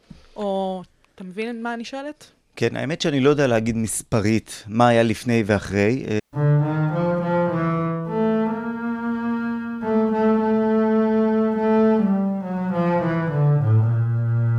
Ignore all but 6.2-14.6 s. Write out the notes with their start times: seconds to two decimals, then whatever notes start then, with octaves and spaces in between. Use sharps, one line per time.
6.34 D3
6.63 D#3
6.92 F3
7.21 F3
7.50 E3
8.08 A3
8.52 A#3
9.83 A3
10.12 A3
10.41 A3
11.57 A3
12.01 G3
12.44 F#3
12.73 F3
13.02 E3
13.31 D3
13.60 A2
13.89 A#2